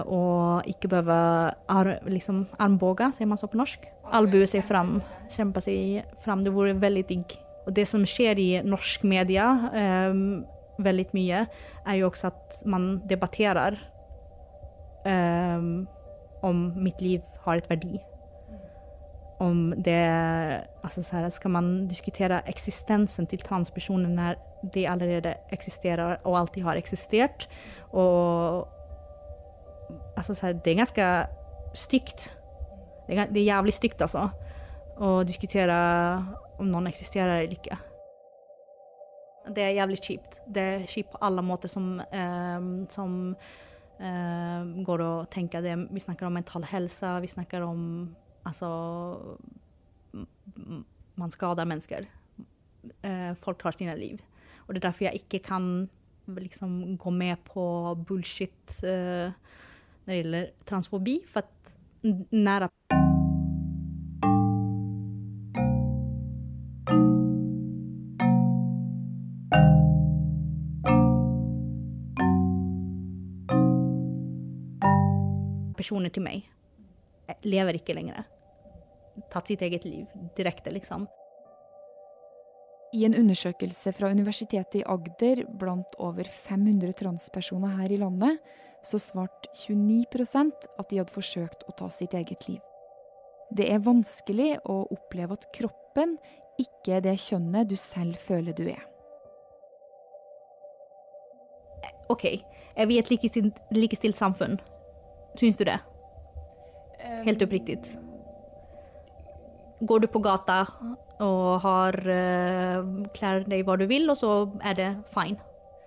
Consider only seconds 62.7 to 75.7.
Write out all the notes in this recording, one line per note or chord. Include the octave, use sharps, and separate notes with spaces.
D#2 D#3 F#3 C4
A2 G3 D4
D2 C3 G3 A#3
C3 F#3 A3 D#4
C3 F#3 A#3
D2 C3 D#3 G3
D2 C3 F#3 A#3 D4
F#2 F#3 C4
C3 F#3 C4 D#4
G2 D3 G3